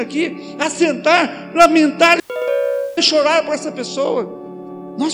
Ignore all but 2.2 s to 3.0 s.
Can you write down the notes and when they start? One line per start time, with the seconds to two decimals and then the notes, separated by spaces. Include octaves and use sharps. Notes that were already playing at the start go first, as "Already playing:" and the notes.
2.30 B4
2.36 D#5
2.42 B4
2.48 C#5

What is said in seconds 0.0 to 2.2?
aqui, a sentar, lamentar